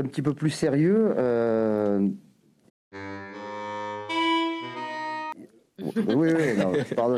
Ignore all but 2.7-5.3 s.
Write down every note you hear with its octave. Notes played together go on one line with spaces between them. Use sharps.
G2
G#2
E4
B2
D#4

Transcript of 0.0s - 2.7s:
petit peu plus sérieux, euh,